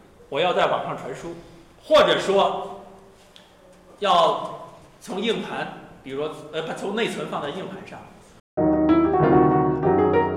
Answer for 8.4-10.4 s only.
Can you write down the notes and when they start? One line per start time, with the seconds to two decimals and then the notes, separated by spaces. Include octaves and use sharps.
8.57 D#2 D#3 F#3 D#4
8.73 D#4
8.89 E4
9.04 G4
9.13 F#4
9.20 D2 C3 D#3 F#3 F4
9.33 F#4
9.51 F#4
9.83 F#2 D#3 F#3 G4
9.98 G#4
10.13 A#4